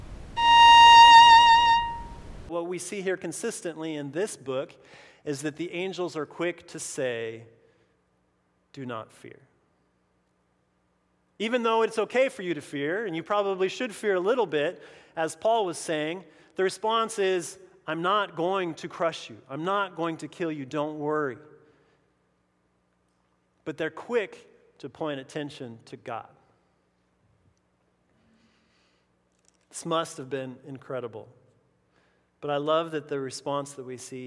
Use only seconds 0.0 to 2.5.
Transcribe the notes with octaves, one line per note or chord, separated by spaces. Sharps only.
A#5